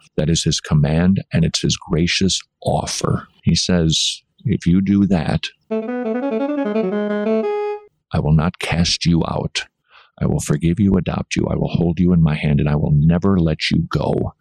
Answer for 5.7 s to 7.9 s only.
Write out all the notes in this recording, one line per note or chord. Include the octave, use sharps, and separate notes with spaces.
A3
A3
B3
A3
B3
C#4
A3
C#4
D4
C#4
G#3
A3
F#3
G#3
G#3
A3
G#4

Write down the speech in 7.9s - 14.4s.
I will not cast you out. I will forgive you, adopt you. I will hold you in my hand, and I will never let you go.